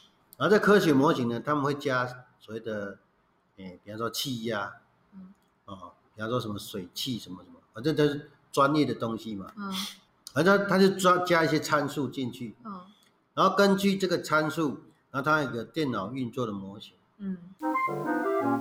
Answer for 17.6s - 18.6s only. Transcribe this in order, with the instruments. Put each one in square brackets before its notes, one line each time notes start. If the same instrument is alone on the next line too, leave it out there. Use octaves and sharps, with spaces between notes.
[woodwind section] C4 D#4
C6
C#2 D3 G3
E3 F3 B3 D4 D#4
E4 G4 E5 F5
G2 A#2 A#3 C#4